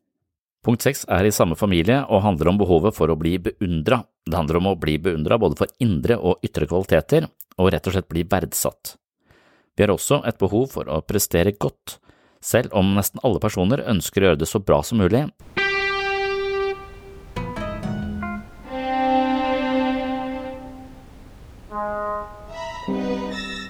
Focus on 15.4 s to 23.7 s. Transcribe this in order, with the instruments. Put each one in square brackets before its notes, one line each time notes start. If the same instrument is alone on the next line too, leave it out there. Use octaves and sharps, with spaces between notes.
[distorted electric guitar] G4 G5
[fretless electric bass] F#1 A#2 F3 [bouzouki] B3
[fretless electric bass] F1 [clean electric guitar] D2 G#2 A3 [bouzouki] E4 D#5
[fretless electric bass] A#2 D#3 F#3 [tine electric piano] G#3 [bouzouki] F#5
[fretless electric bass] E2
[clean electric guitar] F4
[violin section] C4 D4
[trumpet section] G#3
[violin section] E5 A#5 B5
[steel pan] G3 C4 [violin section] B3 D#4 B4
[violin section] E6 A6 A#6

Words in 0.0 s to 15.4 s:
Punkt seks er i samme familie og handler om behovet for å bli beundra. Det handler om å bli beundra både for indre og ytre kvaliteter, og rett og slett bli verdsatt. Vi har også et behov for å prestere godt. Selv om nesten alle personer ønsker å gjøre det så bra som mulig,